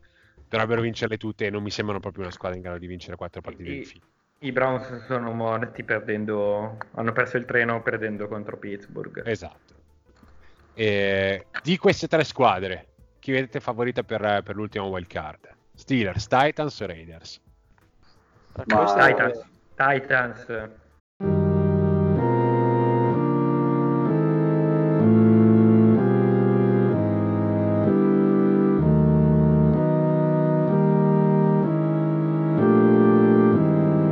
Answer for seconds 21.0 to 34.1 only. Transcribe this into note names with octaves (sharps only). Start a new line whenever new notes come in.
F#2 D#3 G3
B2 G#3 C4 F4 A#4
C#3 F3 A#3 D4
D#3 G#3 C4 E4 A4
A2 E3 A3 C#4 F4
B2 G3 C4 F4 G#4
G#2 E3 G#3 C4 D#4
D3 G3 B3 E4
D#2 D#3 F#3 A3
D#3 F#3 B3 D#4
D#3 G3 A#3
D#3 G#3 C#4 E4
A#2 F3 A3 D4 G4
G2 D#3 G#3 C4 E4